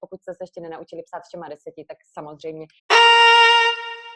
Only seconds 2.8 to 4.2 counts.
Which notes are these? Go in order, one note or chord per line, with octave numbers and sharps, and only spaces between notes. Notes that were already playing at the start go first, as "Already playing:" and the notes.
A#4